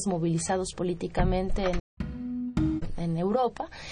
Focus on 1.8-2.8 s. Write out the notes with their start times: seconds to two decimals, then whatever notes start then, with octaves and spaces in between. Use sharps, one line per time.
2.00 B3
2.57 D#4